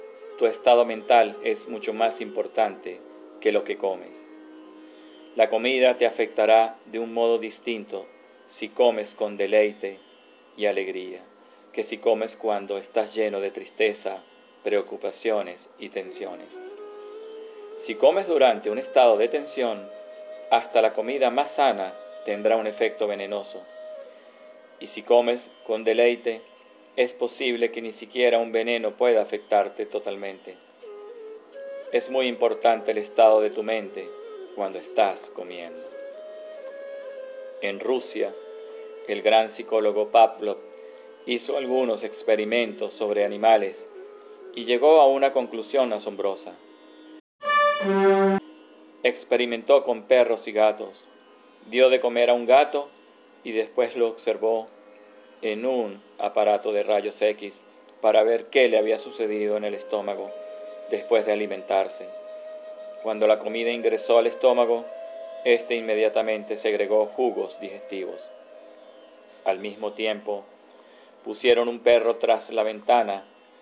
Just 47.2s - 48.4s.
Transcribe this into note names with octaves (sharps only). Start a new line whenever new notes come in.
D5
G3